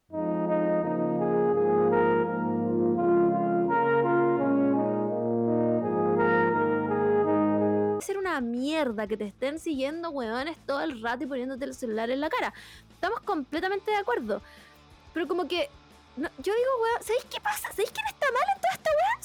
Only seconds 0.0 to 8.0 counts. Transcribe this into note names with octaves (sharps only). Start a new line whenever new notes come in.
F2 F3 G#3 D#4
D#4
C#3 F3 A#3 D#4
G#4
G#2 F3 A#3 G#4
A#4
G#2 F3 A#3
F4
F2 C#3 G#3 F4
F4
C#3 A#3 A#4
F4
A#2 G#3 C#4
D#4
A#2 A#3
D#4
G#2 F3 A#3 G#4
A#4
G#2 D#3 A#3 A#4
G#4
G#2 D#3 G#3 D#4
G#4